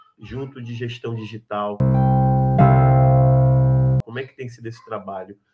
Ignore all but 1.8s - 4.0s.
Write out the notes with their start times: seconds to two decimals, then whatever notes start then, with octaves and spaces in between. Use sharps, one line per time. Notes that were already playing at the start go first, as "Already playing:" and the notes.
Already playing: C2 C3 G3
1.94 G5
2.58 C2 C3 G3 F5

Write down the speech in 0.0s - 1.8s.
junto de gestão digital?